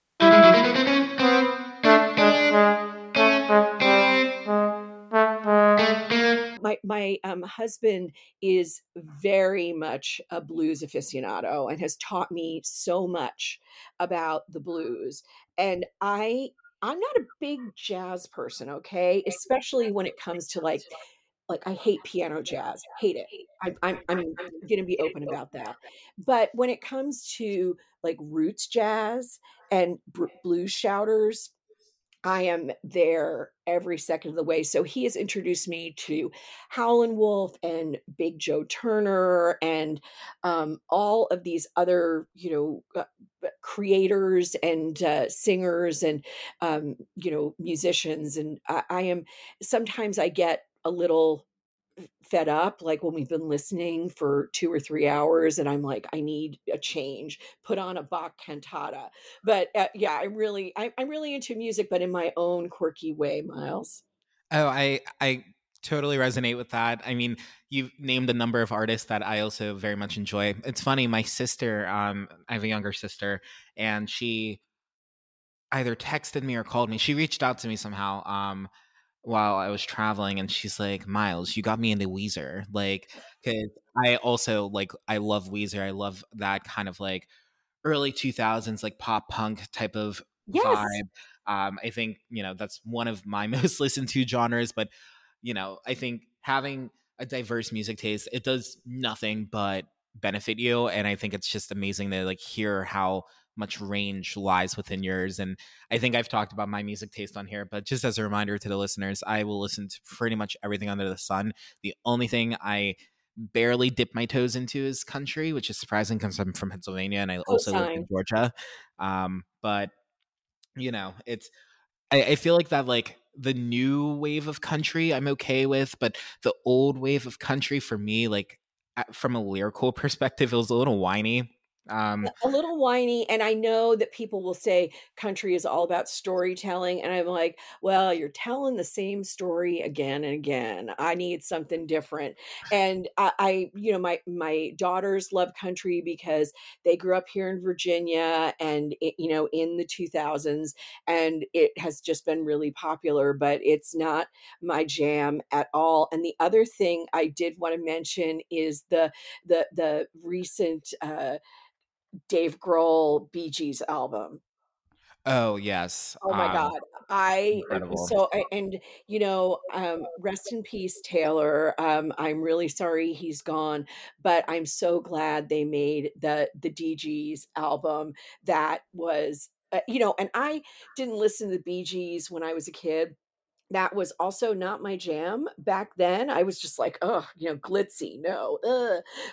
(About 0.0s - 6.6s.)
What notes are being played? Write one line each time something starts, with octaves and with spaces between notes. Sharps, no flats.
G3 E4
G#3
F#3
A#3
B3
C4
C#4
B3 C4
A3 D4
G#3 D4
G#3
A3 C#4
G#3
G3 C4
G#3
A3
G#3
A3
A#3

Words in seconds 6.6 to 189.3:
My my um, husband is very much a blues aficionado and has taught me so much about the blues. And I I'm not a big jazz person, okay? Especially when it comes to like like I hate piano jazz, hate it. I, I'm I'm going to be open about that. But when it comes to like roots jazz and br- blues shouters, I am there every second of the way. So he has introduced me to Howlin' Wolf and Big Joe Turner and um, all of these other, you know, uh, creators and uh, singers and um, you know musicians. And I, I am sometimes I get a little fed up like when we've been listening for two or three hours and i'm like i need a change. Put on a bach cantata. But uh, yeah i'm really I, i'm really into music but in my own quirky way miles. Oh i i totally resonate with that. I mean you've named a number of artists that i also very much enjoy. It's funny my sister um i have a younger sister and she either texted me or called me. She reached out to me somehow um while I was traveling, and she's like, "Miles, you got me into Weezer." Like, because I also like I love Weezer. I love that kind of like early two thousands like pop punk type of yes. vibe. Um, I think you know that's one of my most listened to genres. But you know, I think having a diverse music taste it does nothing but benefit you, and I think it's just amazing to like hear how much range lies within yours. And I think I've talked about my music taste on here, but just as a reminder to the listeners, I will listen to pretty much everything under the sun. The only thing I barely dip my toes into is country, which is surprising because I'm from Pennsylvania and I also live in Georgia. Um, but you know, it's I, I feel like that like the new wave of country I'm okay with, but the old wave of country for me, like from a lyrical perspective, it was a little whiny. Um, a little whiny, and I know that people will say country is all about storytelling, and I'm like, well, you're telling the same story again and again. I need something different, and I, I you know, my my daughters love country because they grew up here in Virginia, and it, you know, in the 2000s, and it has just been really popular, but it's not my jam at all. And the other thing I did want to mention is the the the recent. Uh, Dave Grohl Bee Gees album. Oh yes. Oh my um, god. I incredible. so and you know, um, rest in peace Taylor. Um, I'm really sorry he's gone, but I'm so glad they made the the Dee Gees album that was uh, you know, and I didn't listen to the Bee Gees when I was a kid. That was also not my jam back then. I was just like, oh, you know, glitzy, no. Ugh.